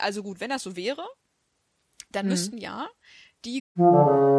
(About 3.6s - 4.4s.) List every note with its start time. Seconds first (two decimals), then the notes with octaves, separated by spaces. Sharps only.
3.76 F3
3.91 D3
4.04 C#3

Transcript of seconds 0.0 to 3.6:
also gut, wenn das so wäre, dann Mhm. müssten ja die